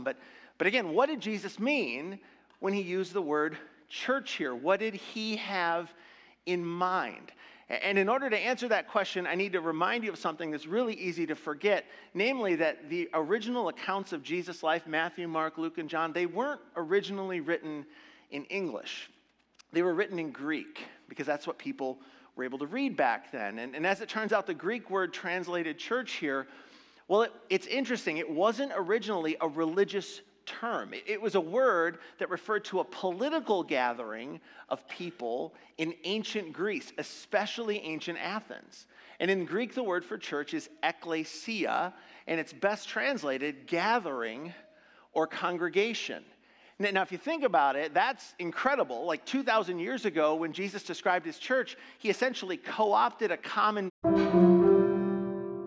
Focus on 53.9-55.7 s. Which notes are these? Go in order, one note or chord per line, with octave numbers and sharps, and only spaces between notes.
G3 E4
F#3 F4
G3 G4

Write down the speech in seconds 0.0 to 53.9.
But, but again, what did Jesus mean when he used the word church here? What did he have in mind? And in order to answer that question, I need to remind you of something that's really easy to forget namely, that the original accounts of Jesus' life Matthew, Mark, Luke, and John they weren't originally written in English, they were written in Greek because that's what people were able to read back then. And, and as it turns out, the Greek word translated church here, well, it, it's interesting. It wasn't originally a religious term. It was a word that referred to a political gathering of people in ancient Greece, especially ancient Athens. And in Greek, the word for church is ekklesia, and it's best translated gathering or congregation. Now, if you think about it, that's incredible. Like 2,000 years ago, when Jesus described his church, he essentially co opted a common